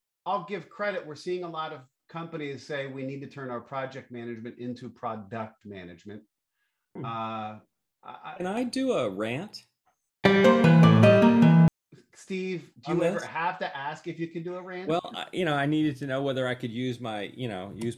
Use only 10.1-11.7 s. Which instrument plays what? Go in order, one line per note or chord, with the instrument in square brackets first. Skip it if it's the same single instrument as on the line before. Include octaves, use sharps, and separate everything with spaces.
[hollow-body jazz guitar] G3 D5
A#3 C5
E3 B4
A2 D5
G3 D#5
A#3
E3